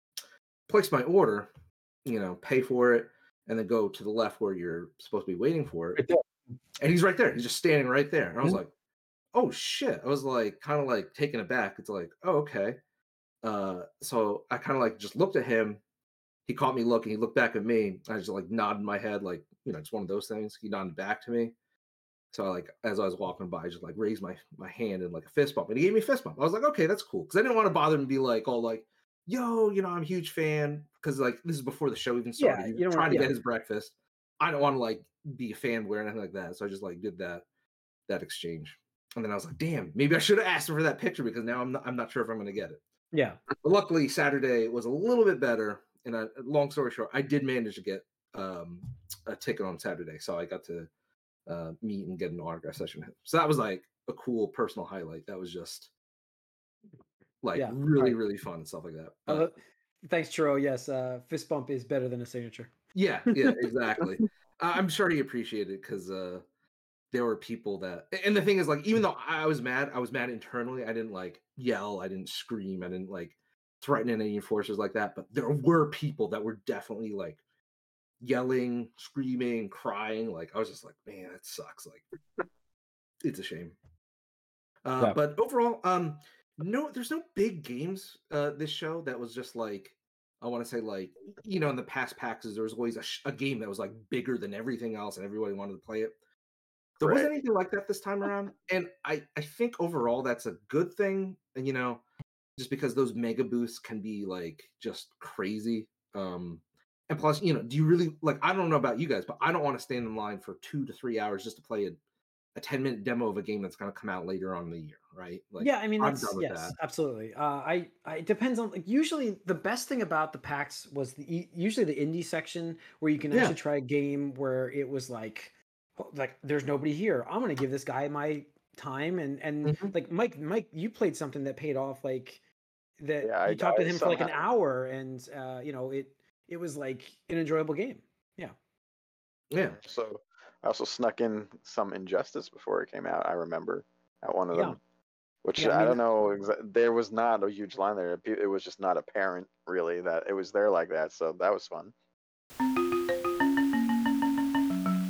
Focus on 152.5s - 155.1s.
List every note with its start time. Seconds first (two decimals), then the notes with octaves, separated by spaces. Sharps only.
152.60 C4
152.77 F4
152.92 F4
153.09 C5
153.25 F4
153.40 C#4
153.57 C#4
153.73 A#3
153.89 A#3
154.06 C#4
154.22 C#4
154.38 C#4
154.55 C#4
154.70 F#3
154.86 F#3